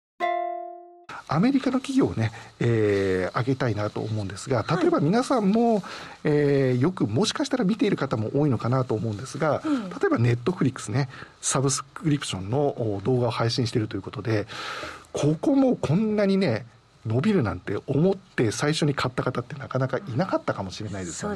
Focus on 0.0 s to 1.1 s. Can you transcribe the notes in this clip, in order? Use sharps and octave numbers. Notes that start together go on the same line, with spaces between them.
F4 E5 F5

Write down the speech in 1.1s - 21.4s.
アメリカの企業をね、えー、挙げたいなと思うんですが例えば皆さんも、えー、よくもしかしたら見ている方も多いのかなと思うんですが、例えばネットフリックスね、サブスクリプションの動画を配信しているということで、ここもこんなにね、伸びるなんて思って最初に買った方ってなかなかいなかったかもしれないですよね。